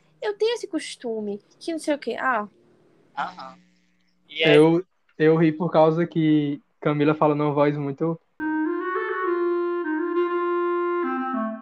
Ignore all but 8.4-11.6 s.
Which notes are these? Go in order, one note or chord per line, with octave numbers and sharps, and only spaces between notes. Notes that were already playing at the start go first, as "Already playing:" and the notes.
Already playing: D#4
F4
F#4
A4
F#4
F4
D#4
F4
F4
F4
C4
C4
A3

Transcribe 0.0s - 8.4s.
eu tenho esse costume, que não sei o quê. Ah. Aham. Aí... Eu, eu ri por causa que Camila fala numa voz muito